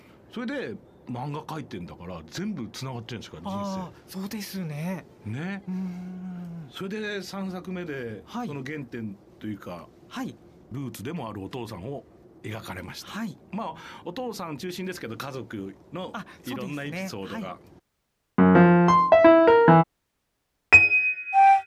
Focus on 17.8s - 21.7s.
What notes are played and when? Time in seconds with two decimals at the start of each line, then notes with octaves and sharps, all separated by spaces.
18.38 F#2
18.55 F3
18.88 C6
19.12 E5
19.24 E4
19.47 A#4
19.68 E3
20.73 D#7
21.34 G5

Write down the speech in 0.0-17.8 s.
それで漫画描いてんだから全部つながってるんですからああそうですね。人生ね。うーん。それで3作目ではい。その原点というかはい。ルーツでもあるお父さんを描かれました、はい。まあお父さん中心ですけど家族のあいろんなエピソードがは